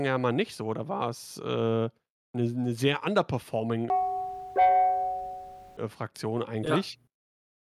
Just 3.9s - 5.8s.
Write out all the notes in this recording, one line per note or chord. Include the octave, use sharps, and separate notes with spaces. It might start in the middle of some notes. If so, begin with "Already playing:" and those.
Already playing: G4 F#5
G4 C#5 F#5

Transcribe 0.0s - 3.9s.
ja mal nicht so. Da war es äh, eine, eine sehr underperforming